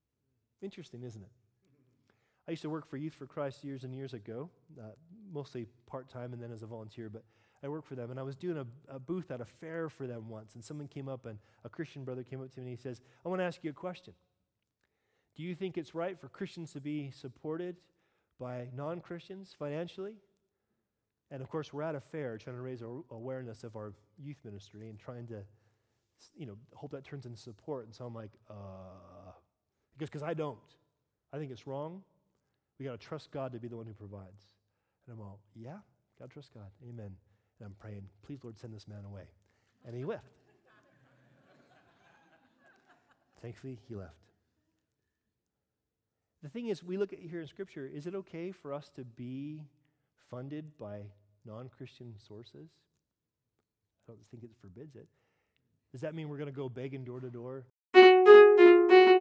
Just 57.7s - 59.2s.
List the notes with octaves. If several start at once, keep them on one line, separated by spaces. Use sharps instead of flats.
F#4
G#4
F4
F#4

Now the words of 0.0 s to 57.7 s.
Interesting, isn't it? I used to work for Youth for Christ years and years ago, uh, mostly part time and then as a volunteer, but I worked for them. And I was doing a, a, booth at a fair for them once, and someone came up, and a Christian brother came up to me and he says, I want to ask you a question. Do you think it's right for Christians to be supported by non Christians financially? And of course, we're at a fair trying to raise awareness of our youth ministry and trying to, you know, hope that turns into support. And so I'm like, uh, because because I don't. I think it's wrong. We got to trust God to be the one who provides. And I'm all, yeah, to trust God. Amen. And I'm praying, please, Lord, send this man away. And he left. Thankfully, he left. The thing is, we look at here in Scripture, is it okay for us to be funded by non Christian sources? I don't think it forbids it. Does that mean we're going to go begging door to door?